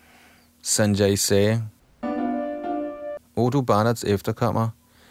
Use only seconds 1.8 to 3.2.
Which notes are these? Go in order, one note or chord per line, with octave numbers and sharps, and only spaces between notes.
B3 D4 D5
D4 F4
D5
D4 F4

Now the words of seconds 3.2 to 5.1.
O du Bharats efterkommer,